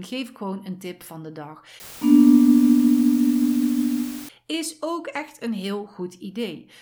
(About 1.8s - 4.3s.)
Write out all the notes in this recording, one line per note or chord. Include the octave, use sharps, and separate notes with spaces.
A#3 B3 D4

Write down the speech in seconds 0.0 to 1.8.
Geef gewoon een tip van de dag.